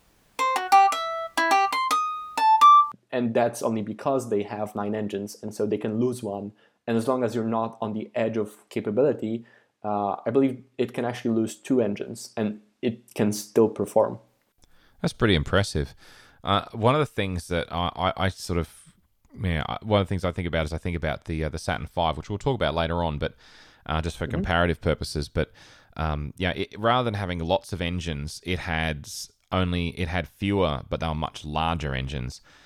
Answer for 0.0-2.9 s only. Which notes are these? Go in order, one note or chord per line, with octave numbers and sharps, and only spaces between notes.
C5
F#4
G4
E5
E4
G4
C6
D#6
A5
D6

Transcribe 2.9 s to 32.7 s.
and that's only because they have nine engines, and so they can lose one. And as long as you're not on the edge of capability, uh, I believe it can actually lose two engines, and it can still perform. That's pretty impressive. Uh, one of the things that I, I, I sort of yeah, one of the things I think about is I think about the uh, the Saturn V, which we'll talk about later on, but uh, just for mm-hmm. comparative purposes. But um, yeah, it, rather than having lots of engines, it had only it had fewer, but they were much larger engines.